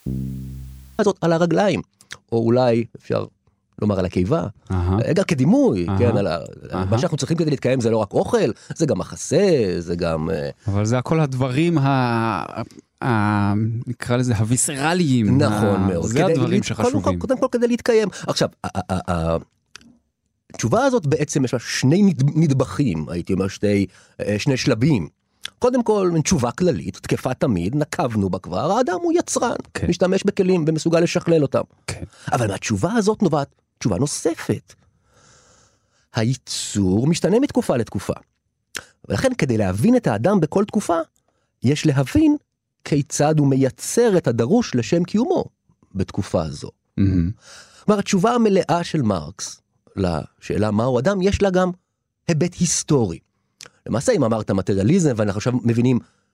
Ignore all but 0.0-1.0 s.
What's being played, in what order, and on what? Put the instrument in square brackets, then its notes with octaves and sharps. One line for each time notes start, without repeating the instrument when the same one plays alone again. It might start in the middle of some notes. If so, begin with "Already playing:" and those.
[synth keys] C2